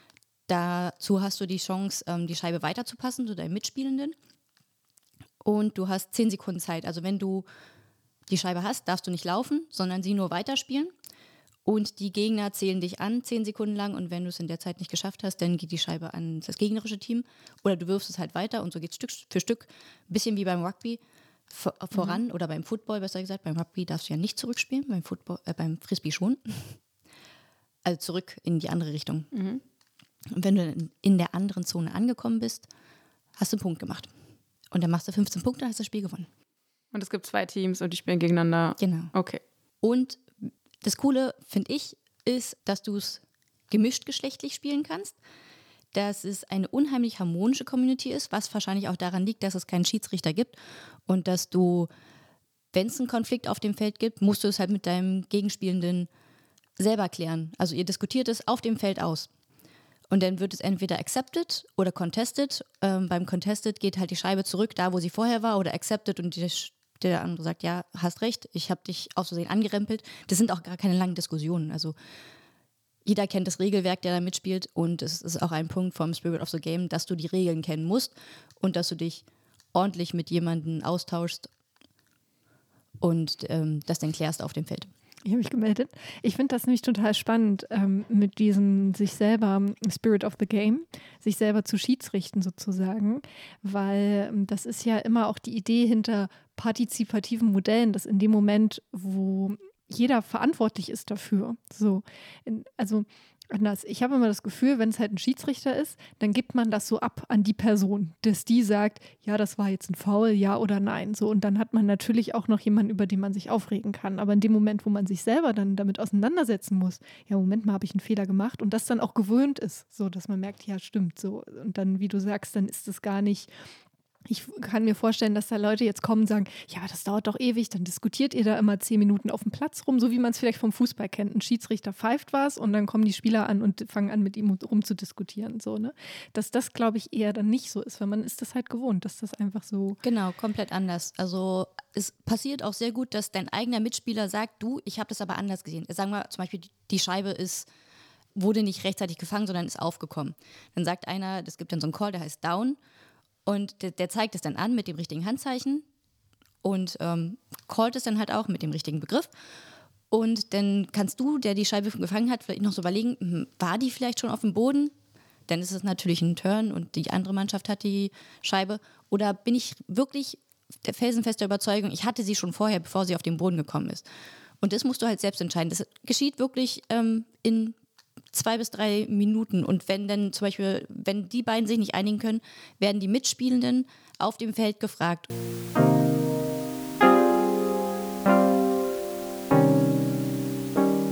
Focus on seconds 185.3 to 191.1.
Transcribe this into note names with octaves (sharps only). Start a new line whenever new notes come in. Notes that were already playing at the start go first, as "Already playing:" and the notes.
Already playing: A#2 F3 A#3
C3 D#3 A#3 D#4
G3 C4 F4 G#4
G3 C4 F4
C3 D#3 G3 C#4
D#3 G3 C#4